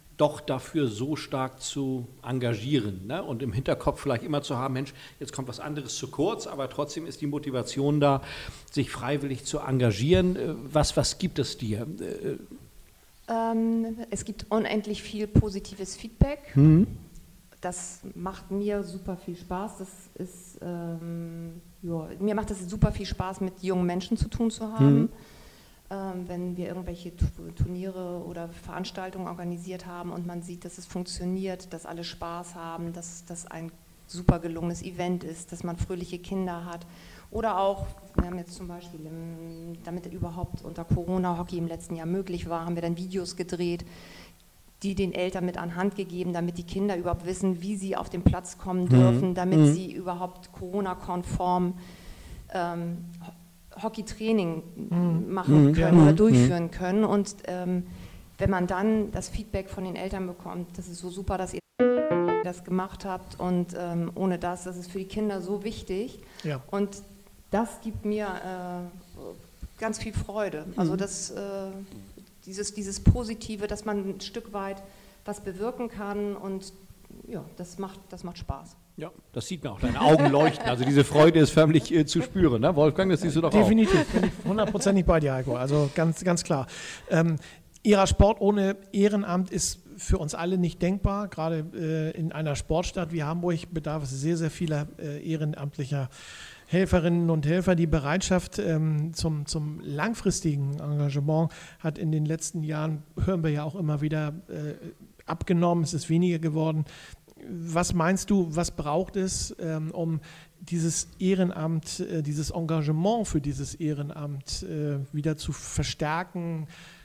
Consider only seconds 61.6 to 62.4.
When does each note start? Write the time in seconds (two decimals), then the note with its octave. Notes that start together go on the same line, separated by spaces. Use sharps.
61.80 B3
61.97 D#4
62.11 F3
62.28 A4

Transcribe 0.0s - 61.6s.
doch dafür so stark zu engagieren ne? und im Hinterkopf vielleicht immer zu haben, Mensch, jetzt kommt was anderes zu kurz, aber trotzdem ist die Motivation da, sich freiwillig zu engagieren. Äh, Was, was gibt es dir? Äh, Ähm, es gibt unendlich viel positives Feedback. Das macht mir super viel Spaß. Das ist, ähm, ja, mir macht es super viel Spaß, mit jungen Menschen zu tun zu haben. Ähm, wenn wir irgendwelche Tu- Turniere oder Veranstaltungen organisiert haben und man sieht, dass es funktioniert, dass alle Spaß haben, dass das ein super gelungenes Event ist, dass man fröhliche Kinder hat. Oder auch, wir haben jetzt zum Beispiel, im, damit überhaupt unter Corona Hockey im letzten Jahr möglich war, haben wir dann Videos gedreht, die den Eltern mit an Hand gegeben, damit die Kinder überhaupt wissen, wie sie auf den Platz kommen dürfen, damit sie überhaupt Corona-konform ähm, Ho- Hockeytraining machen Ja. können oder durchführen können. Und ähm, wenn man dann das Feedback von den Eltern bekommt, das ist so super, dass ihr